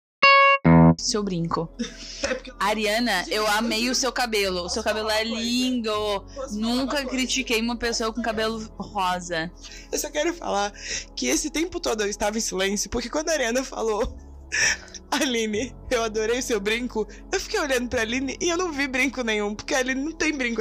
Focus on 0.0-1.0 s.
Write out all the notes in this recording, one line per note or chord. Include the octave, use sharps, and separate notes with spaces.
C#5
E2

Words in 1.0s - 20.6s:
do seu brinco. Ariana, eu amei o seu cabelo. O seu cabelo é lindo. Nunca critiquei uma pessoa com cabelo rosa. Eu só quero falar que esse tempo todo eu estava em silêncio, porque quando a Ariana falou Aline, eu adorei o seu brinco. Eu fiquei olhando pra Aline e eu não vi brinco nenhum, porque a Aline não tem brinco